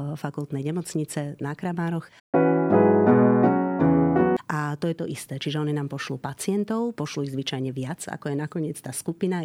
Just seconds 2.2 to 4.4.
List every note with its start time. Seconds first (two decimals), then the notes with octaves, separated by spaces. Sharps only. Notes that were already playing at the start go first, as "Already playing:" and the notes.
2.34 E3 C#4 F#4 B4
2.70 G#2 F#3 E4 G#4 B4
3.07 B2 G#3 B3
3.43 F#3 C#4 F#4
3.79 E2 C#3 E3
4.16 F#3 B3 F#4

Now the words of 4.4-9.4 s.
A to je to isté. Čiže oni nám pošlú pacientov, pošlú ich zvyčajne viac, ako je nakoniec tá skupina.